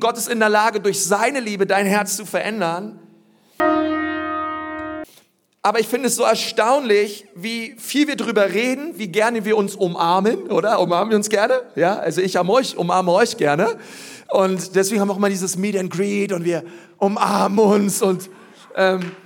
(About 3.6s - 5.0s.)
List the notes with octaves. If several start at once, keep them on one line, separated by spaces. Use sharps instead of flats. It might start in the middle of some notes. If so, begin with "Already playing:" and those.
Already playing: D#4 F4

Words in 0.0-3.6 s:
Gott ist in der Lage, durch seine Liebe dein Herz zu verändern.